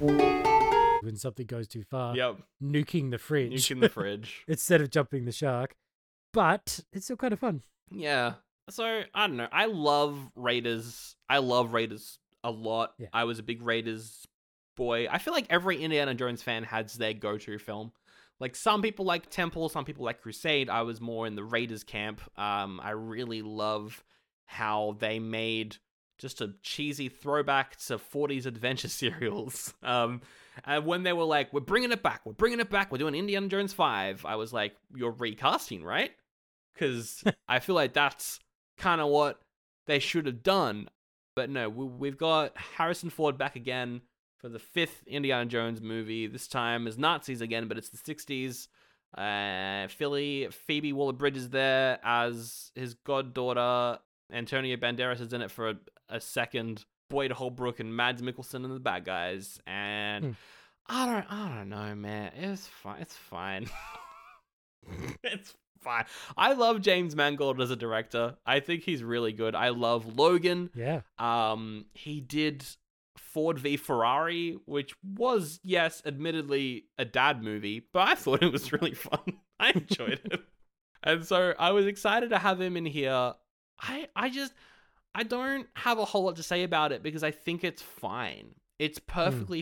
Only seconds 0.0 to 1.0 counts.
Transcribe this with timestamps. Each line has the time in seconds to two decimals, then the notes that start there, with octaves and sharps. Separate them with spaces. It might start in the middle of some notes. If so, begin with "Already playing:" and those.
Already playing: D3
0.08 G4
0.19 F#4 G#4
0.45 G4 A4
0.60 A4
0.71 G#4 A#4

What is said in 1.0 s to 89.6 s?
when something goes too far. Yep. Nuking the fridge. Nuking the fridge. instead of jumping the shark. But it's still kind of fun. Yeah. So I don't know. I love Raiders. I love Raiders a lot. Yeah. I was a big Raiders boy. I feel like every Indiana Jones fan has their go-to film. Like some people like Temple, some people like Crusade. I was more in the Raiders camp. Um, I really love how they made just a cheesy throwback to 40s adventure serials. Um, and when they were like, "We're bringing it back. We're bringing it back. We're doing Indiana Jones 5." I was like, "You're recasting, right?" Cuz I feel like that's kind of what they should have done. But no, we, we've got Harrison Ford back again for the fifth Indiana Jones movie. This time as Nazis again, but it's the 60s. Uh, Philly, Phoebe Waller Bridge is there as his goddaughter. Antonio Banderas is in it for a, a second. Boyd Holbrook and Mads Mikkelsen and the bad guys. And Hmm. I don't, I don't know, man. It's fine. It's fine. it's fine. I love James Mangold as a director. I think he's really good. I love Logan. Yeah. Um, he did Ford v Ferrari, which was, yes, admittedly a dad movie, but I thought it was really fun. I enjoyed it. And so I was excited to have him in here. I I just I don't have a whole lot to say about it because I think it's fine. It's perfectly